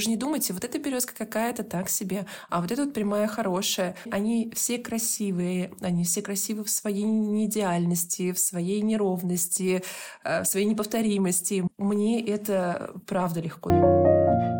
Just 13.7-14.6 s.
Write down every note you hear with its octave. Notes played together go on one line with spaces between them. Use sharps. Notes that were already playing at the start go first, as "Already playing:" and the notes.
Already playing: F#2 D#3 F4
C#5
D#5
A#2 F3 F5